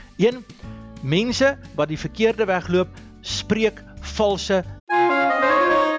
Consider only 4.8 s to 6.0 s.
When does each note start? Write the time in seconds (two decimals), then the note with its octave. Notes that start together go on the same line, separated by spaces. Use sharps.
4.90 F4 G#5
5.09 C#4 F5
5.29 C4 D#5
5.40 C#4 C5
5.49 D#4 C#5
5.59 F4
5.69 D#4 C#5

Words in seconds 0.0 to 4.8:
1 Mense wat die verkeerde weg loop, spreek valse